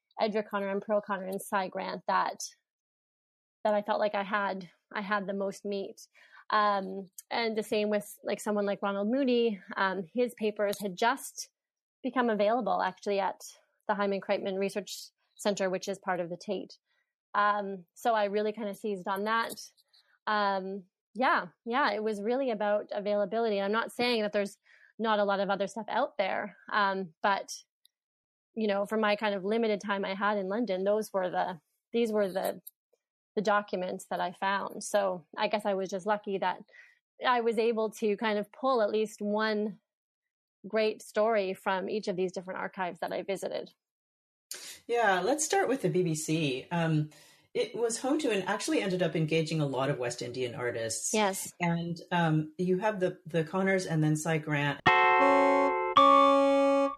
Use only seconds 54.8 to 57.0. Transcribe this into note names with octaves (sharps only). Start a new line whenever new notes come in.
F#4 A4 C5
C#4
C#4 C#6 D6